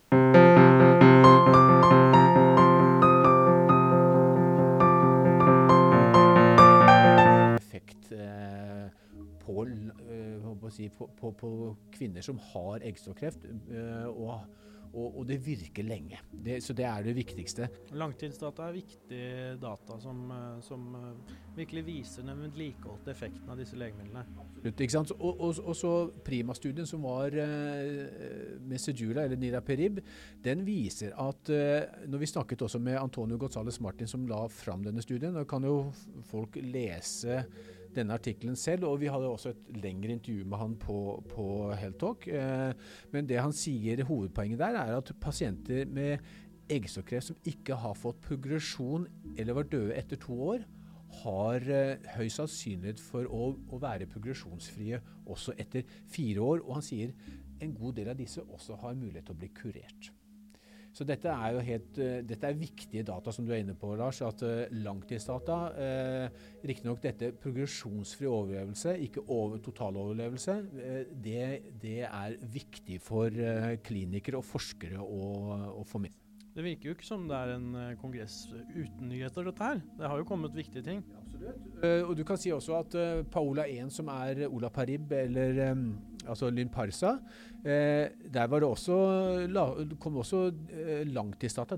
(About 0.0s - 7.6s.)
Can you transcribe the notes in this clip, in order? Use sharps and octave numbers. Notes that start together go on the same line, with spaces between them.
C3
F3
C3
F3
C3
F3 C6
C3
D6
F3
C6
C3
F3 A#5
C3
F3 C6
C3
F3 D#6
C3 D6
F3
C3 D#6
F3
C3
F3
C3
F3 D6
C3
F3
D6
C3
F3 C6
A#2
F3 C6
A#2
F3 D6
A#2
G5
F3
A5
A#2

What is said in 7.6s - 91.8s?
effekt eh, på, på, på, på, kvinner som har eggstokkreft. og og, og det virker lenge. Det, så det er det viktigste. Langtidsdata er viktig data som, eh, som eh, virkelig viser den vedlikeholdte effekten av disse legemidlene. Ikke sant? Og, og, og så Prima-studien som var eh, med Sejula, eller Niraperib, den viser at Når vi snakket også med Antonio Gonzales Martin som la fram denne studien, da kan jo folk lese denne artikkelen selv, og vi hadde også et lengre intervju med han på, på Helltalk. Eh, men det han sier, hovedpoenget der, er at pasienter med eggstokkreft som ikke har fått progresjon eller var døde etter to år, har eh, høy sannsynlighet for å, å, være progresjonsfrie også etter fire år. Og han sier en god del av disse også har mulighet til å bli kurert. Så dette er jo helt, uh, dette er viktige data som du er inne på, Lars. At uh, langtidsdata eh, Riktignok dette progresjonsfri overlevelse, ikke over totaloverlevelse, eh, det, det, er viktig for klinikere og forskere å, å få med. Det virker jo ikke som det er en eh, kongress uten nyheter, dette her. Det har jo kommet viktige ting. Absolutt. Uh, og du kan si også at uh, Paola 1, som er Ola Parib, eller um, altså Lyn Parsa, uh, der var det også, la, kom også langtidsdata.